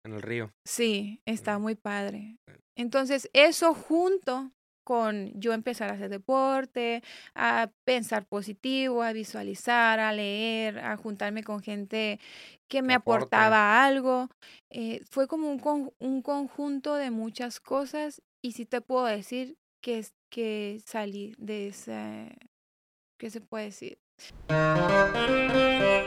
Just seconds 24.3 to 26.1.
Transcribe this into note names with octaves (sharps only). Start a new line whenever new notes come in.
D#3
F3
G3
A#3
C4
A#3
C4
G3